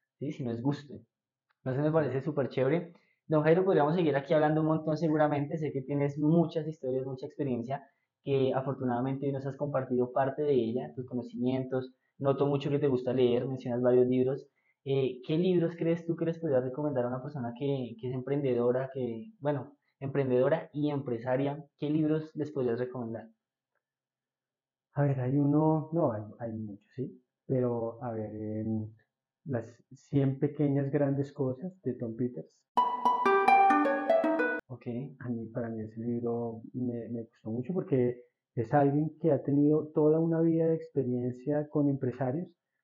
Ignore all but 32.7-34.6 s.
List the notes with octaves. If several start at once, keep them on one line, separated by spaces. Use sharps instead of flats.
B5
B5
G4
G5
D4
C#5
E5
D#4
B4